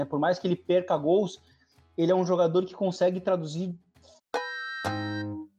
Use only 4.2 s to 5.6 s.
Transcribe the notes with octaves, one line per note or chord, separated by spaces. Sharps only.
B4 G#5 B5 E6 G6 A#6
G#2 G#3 C4 D#4 E4